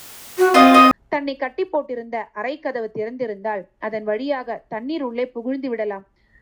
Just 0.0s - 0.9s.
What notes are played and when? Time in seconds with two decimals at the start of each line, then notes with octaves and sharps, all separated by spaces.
0.38 F#4
0.54 C4 F4 D#5
0.74 D#5